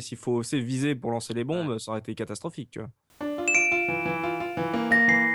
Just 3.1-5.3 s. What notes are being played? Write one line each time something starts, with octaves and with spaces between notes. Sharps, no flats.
D4
F4
E7
F4 D7
F4
E3
E3
F4
F4
E3
A#3
A#3 A#6
E3 C7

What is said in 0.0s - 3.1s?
S'il faut aussi viser pour lancer les bombes, ça aurait été catastrophique, tu vois.